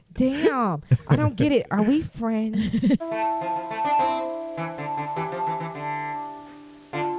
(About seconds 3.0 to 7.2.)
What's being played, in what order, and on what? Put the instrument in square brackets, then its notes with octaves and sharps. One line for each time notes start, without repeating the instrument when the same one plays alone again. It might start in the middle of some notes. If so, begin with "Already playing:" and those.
Already playing: [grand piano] E4
[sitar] A3
F3
F3
A3
D4
[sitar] C4 [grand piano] E4
[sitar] E3
D3
D3
[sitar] E3 [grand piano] G4
[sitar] F3
E3
E3
D3
[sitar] D3 [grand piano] F4